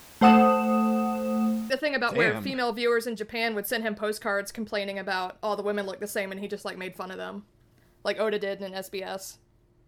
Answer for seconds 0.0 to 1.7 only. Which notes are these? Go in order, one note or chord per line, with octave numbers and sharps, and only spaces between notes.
A3 C5 F#5 D#6 E7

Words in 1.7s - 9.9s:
the thing about where female viewers in Japan would send him postcards complaining about all the women look the same, and he just like made fun of them, like Oda did in SBS.